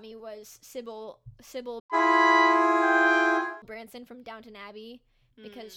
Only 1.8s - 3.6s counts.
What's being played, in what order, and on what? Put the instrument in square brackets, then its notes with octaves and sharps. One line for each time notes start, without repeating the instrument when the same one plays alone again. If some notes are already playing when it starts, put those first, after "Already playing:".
[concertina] E4 F4 G#4 [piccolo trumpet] B5
[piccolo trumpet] G5